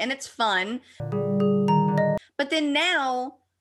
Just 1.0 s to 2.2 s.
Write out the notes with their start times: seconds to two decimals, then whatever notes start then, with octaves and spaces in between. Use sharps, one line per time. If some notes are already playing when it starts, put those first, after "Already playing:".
Already playing: A#2 D3
1.12 G3 G#4
1.40 G#4
1.68 D#3 A#5
1.88 D3
1.98 D#5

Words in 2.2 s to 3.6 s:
But then now